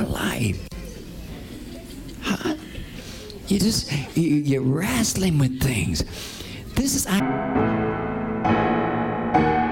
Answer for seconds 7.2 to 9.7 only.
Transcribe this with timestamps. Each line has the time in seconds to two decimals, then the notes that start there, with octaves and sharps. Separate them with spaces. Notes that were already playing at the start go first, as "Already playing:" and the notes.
Already playing: C#2 C3 E3 E5 F#5
7.55 B1 A2 E3
8.44 A#1 A2 E3 F#5 G#5
9.34 D#2 D#3 F#5 G#5